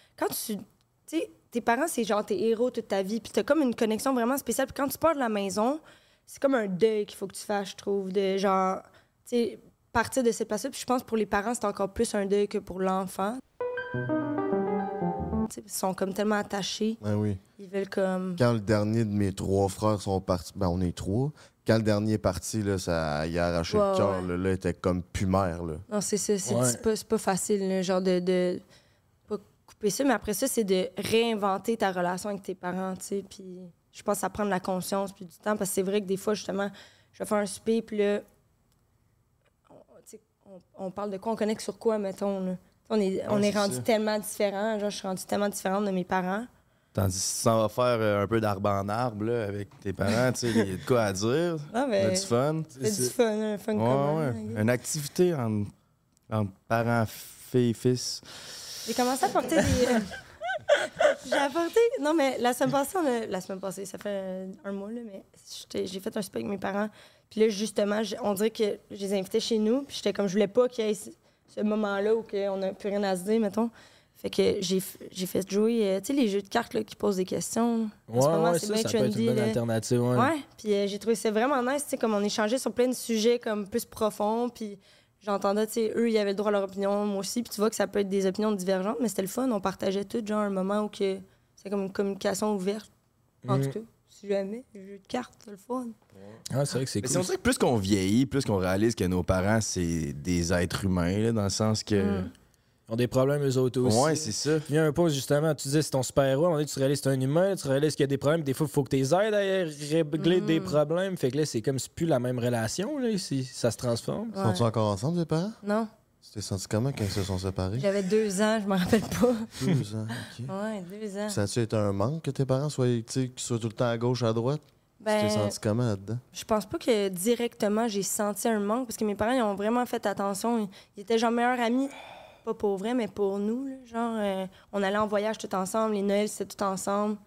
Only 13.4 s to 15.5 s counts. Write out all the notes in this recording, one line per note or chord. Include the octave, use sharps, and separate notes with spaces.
B4
G6
B2
D#4
D4
G4
G3
G#4
G5
F3
D#2
A3